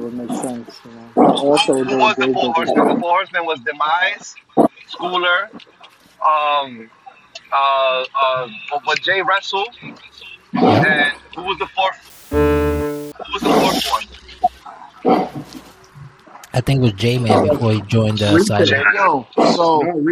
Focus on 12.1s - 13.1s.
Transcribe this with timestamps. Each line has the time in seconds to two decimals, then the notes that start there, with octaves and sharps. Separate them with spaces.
12.33 D#2 D3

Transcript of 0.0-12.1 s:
would make sense. You know? But also, Who they was the they four horsemen? The four horsemen was Demise, Schooler, um, uh, uh, but Jay Wrestle, Yeah. and who was the fourth?